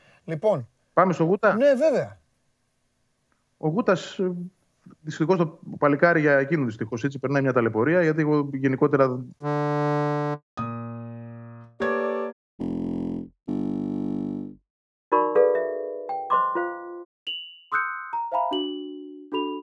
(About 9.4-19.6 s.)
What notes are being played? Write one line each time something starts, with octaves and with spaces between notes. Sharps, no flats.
D3
A#2 D#6
A#3 G4 A4 B4 C#5 D5 G#6
F1
G1
D#4 F#4 A#4 D5 B5 C#6
G#4 A4 B4 D5 F5
E5
G5
C5 D#5 C6 D6
F4 C5 F5
F7 F#7
C6 D#6 E6 F#6 G6 C#7
A#5
C5 E5 F5 G#5 A#5 B5
D4 F#4 F#7
D4 F#4 A4 B5 F7